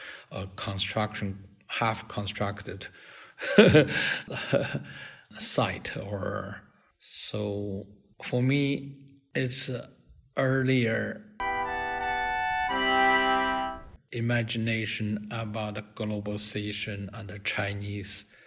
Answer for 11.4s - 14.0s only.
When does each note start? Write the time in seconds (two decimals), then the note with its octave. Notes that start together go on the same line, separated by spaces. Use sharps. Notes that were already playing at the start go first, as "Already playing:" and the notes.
Already playing: B3 E4 G4 G5 B5
11.63 F#5 A5
11.99 F#5 A5
12.68 G3 C4 E4 G4 G5 B5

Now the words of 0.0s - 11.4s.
a construction, half constructed site or so for me it's earlier